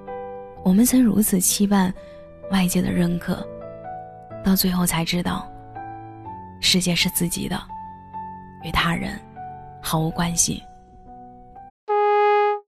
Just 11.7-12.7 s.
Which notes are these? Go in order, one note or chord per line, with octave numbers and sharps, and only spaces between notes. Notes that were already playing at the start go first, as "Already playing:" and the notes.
G#4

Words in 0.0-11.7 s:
我们曾如此期盼外界的认可，到最后才知道，世界是自己的，与他人毫无关系。